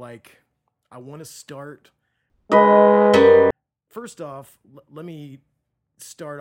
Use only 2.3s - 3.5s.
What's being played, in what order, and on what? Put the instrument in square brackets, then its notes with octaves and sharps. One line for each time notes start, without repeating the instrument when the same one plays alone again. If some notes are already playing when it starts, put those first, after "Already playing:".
[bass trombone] G#3 [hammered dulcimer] B4 D#5
[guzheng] F#2 G3